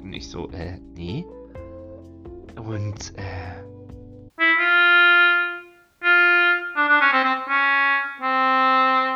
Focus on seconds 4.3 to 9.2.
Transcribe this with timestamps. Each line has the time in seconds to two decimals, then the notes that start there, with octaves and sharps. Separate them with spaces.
4.40 E4
4.58 F4
6.04 F4
6.77 D4
6.88 D4
7.01 C#4
7.13 C4
7.25 C4
7.49 C#4
8.22 C4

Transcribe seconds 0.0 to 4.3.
Und ich so, äh, nee. Und, äh,